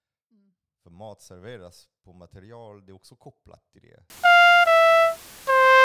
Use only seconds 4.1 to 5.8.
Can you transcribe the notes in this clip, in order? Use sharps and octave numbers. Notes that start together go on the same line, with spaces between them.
F5
E5
C5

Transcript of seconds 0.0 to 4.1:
Mm. För mat serveras på material, det är också kopplat till det.